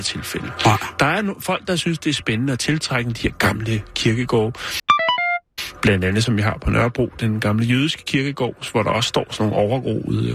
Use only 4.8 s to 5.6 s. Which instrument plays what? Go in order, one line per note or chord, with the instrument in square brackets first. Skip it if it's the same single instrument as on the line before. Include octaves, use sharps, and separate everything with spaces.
[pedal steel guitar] D6
E5
B5
F5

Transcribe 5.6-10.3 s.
Blandt andet, som vi har på Nørrebro, den gamle jødiske kirkegård, hvor der også står sådan nogle overgroede